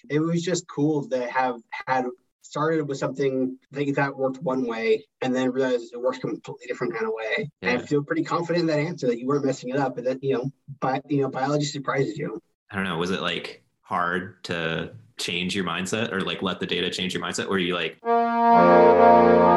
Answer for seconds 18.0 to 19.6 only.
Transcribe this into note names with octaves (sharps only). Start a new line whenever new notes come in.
A#3
F2
A#3
F3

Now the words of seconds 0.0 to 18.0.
it was just cool to have had started with something that you thought worked one way and then realized it works completely different kind of way. Yeah. And I feel pretty confident in that answer that you weren't messing it up and that, you know, but you know, biology surprises you. I don't know. Was it like hard to change your mindset or like let the data change your mindset? Or are you like,